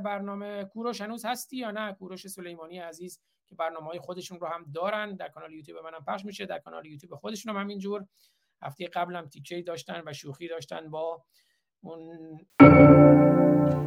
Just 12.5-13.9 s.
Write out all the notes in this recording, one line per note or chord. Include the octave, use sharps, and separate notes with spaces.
F2 D3 C4 D4 E6 C#7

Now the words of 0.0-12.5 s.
برنامه. کوروش هنوز هستی یا نه؟ کوروش سلیمانی عزیز که برنامه های خودشون رو هم دارن. در کانال یوتیوب منم پخش میشه. در کانال یوتیوب خودشون هم همینجور. هفته قبلم تیکه داشتن و شوخی داشتن با اون